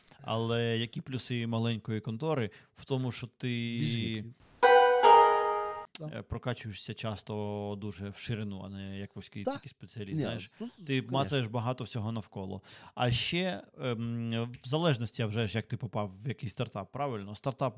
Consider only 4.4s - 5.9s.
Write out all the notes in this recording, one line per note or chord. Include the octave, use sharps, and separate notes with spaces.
B4 F#5 G5
G#4 A#4 D#5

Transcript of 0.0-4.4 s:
Але які плюси маленької контори в тому, що ти Біжі,